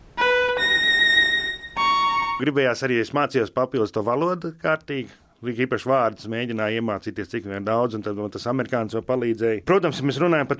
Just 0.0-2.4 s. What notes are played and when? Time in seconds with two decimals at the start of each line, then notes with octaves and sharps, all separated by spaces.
0.18 B4
0.59 A#6
1.77 A#5 C#6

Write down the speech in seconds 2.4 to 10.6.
gribējās arī es mācījos papildus to valodu kārtīgi. Īpaši vārdus mēģināja iemācīties, cik vien daudz, un tad man tas amerikānis jau palīdzēja. Protams, ja mēs runājam par